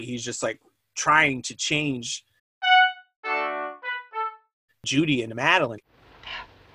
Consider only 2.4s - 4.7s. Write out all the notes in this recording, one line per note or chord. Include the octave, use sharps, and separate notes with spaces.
F#5
A3 D4 F#4 A4
B4
A4